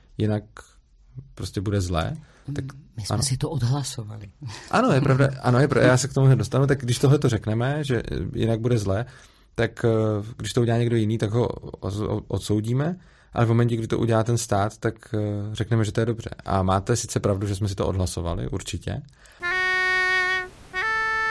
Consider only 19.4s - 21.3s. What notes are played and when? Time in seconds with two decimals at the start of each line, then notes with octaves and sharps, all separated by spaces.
19.43 F4
19.52 F#4
20.74 F#4
20.82 A4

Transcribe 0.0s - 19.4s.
jinak prostě bude zlé. Tak, My jsme ano. si to odhlasovali. Ano, je pravda, ano, je pravda, já se k tomu dostanu, tak když tohle to řekneme, že jinak bude zlé, tak eh, když to udělá někdo jiný, tak ho odsoudíme ale v momentě, kdy to udělá ten stát, tak eh, řekneme, že to je dobře. A máte sice pravdu, že jsme si to odhlasovali, určitě,